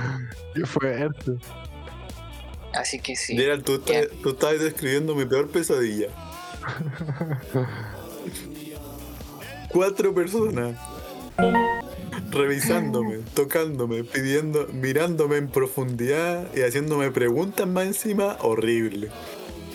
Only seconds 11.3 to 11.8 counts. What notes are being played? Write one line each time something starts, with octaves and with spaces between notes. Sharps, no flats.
F#3 A#3 F5
A#5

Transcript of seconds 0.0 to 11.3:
Qué fuerte. así que sí. Gerald, tú, estás- tú estabas describiendo mi peor pesadilla. Cuatro personas